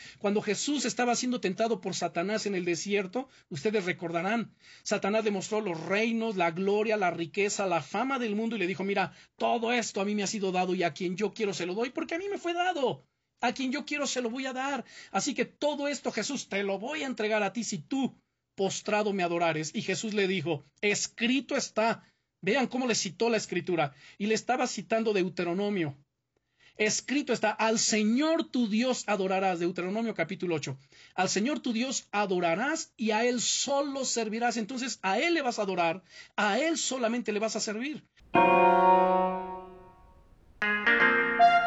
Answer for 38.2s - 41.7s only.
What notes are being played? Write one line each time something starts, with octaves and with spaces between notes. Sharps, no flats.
F#3 F4 C5 A#5 C#6
G#3 G#4
A#3 D4
F3 A#3 C4
F5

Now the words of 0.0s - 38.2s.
Cuando Jesús estaba siendo tentado por Satanás en el desierto, ustedes recordarán, Satanás le mostró los reinos, la gloria, la riqueza, la fama del mundo y le dijo, mira, todo esto a mí me ha sido dado y a quien yo quiero se lo doy porque a mí me fue dado. A quien yo quiero se lo voy a dar. Así que todo esto, Jesús, te lo voy a entregar a ti si tú postrado me adorares. Y Jesús le dijo, escrito está. Vean cómo le citó la escritura. Y le estaba citando Deuteronomio. Escrito está, al Señor tu Dios adorarás, Deuteronomio capítulo 8. Al Señor tu Dios adorarás y a Él solo servirás. Entonces a Él le vas a adorar, a Él solamente le vas a servir.